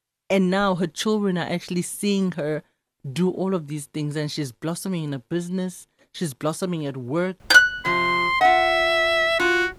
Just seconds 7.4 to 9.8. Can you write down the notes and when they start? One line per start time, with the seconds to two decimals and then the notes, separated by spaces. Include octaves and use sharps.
7.50 F#6 G6
7.85 C3 F3 C6
8.41 F4 E5 F#5
9.40 F4 F#4